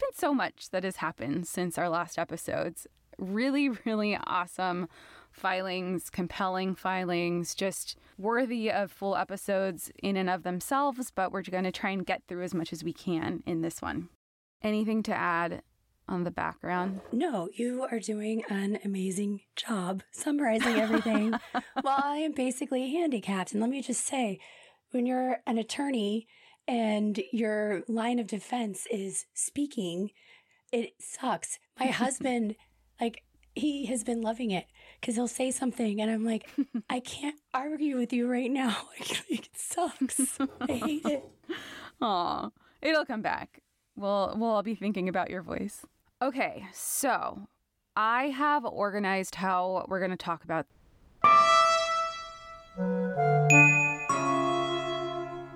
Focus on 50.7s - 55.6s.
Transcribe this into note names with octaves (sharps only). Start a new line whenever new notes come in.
E5 D6
F#3 B4
D3 F5
D4 D#7
C#3 F4 E5 C#6